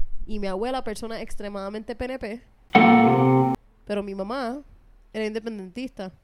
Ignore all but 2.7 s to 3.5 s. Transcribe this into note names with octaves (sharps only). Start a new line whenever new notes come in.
A#2 A#3 A4 F#5
C3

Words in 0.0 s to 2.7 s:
y mi abuela, personas extremadamente PNP,